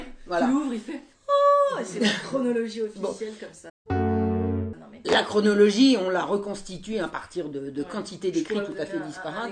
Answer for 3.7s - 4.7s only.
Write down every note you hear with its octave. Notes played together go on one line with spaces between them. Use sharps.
F#2 A3 F#4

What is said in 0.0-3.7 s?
Voilà. l'ouvre, il fait. Oh, c'est la chronologie officielle comme ça.